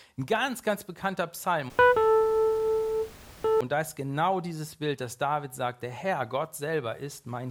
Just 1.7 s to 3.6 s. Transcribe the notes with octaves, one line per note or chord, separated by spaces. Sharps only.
B4
A4
A4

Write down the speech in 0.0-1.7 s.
Ein ganz, ganz bekannter Psalm.